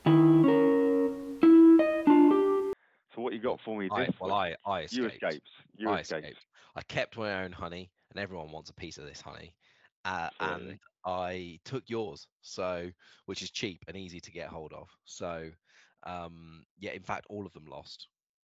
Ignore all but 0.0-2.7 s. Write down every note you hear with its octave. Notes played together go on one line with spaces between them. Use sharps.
D#3 E4
C#4 A#4
E4
D#5
D4 F4
G4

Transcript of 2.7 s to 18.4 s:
So what you got for me I, this well? I, I you escaped. escaped. You I escaped. escaped. I kept my own honey, and everyone wants a piece of this honey. Uh, and I took yours, so which is cheap and easy to get hold of. So, um, yeah, in fact, all of them lost.